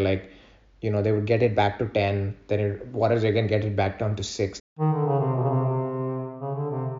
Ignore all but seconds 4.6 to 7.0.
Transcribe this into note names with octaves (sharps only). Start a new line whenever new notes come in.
D#3
D3
C#3
C3
B2
C#3
C3
C3
C#3
D3
C3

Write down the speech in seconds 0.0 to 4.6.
like, you know, they would get it back to ten. Then it, Warriors again get it back down to six.